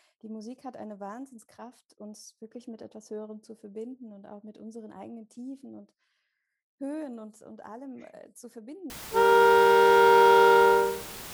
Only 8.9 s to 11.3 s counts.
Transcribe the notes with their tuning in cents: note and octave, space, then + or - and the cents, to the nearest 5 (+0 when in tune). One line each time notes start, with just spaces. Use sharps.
G3 +0 A#4 +10